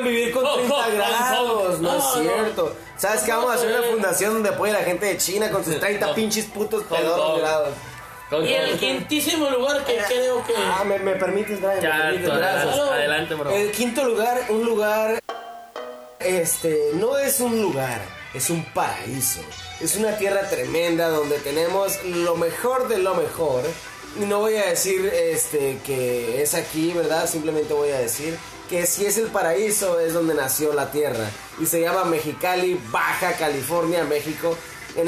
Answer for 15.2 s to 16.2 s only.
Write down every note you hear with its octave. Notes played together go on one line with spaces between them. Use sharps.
A#3 F5 G5
B3 D#5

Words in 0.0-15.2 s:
vivir con Oh, 30 oh, grados? No, no, es no. cierto. ¿Sabes qué? Vamos a hacer una No, fundación donde apoye a la gente de China con sus 30 No. pinches putos grados. Y el quintísimo lugar que creo que... Ah, me, me permites, Brian, me Ya, permites, tú, gracias. adelante, adelante, bro. El quinto lugar, un lugar,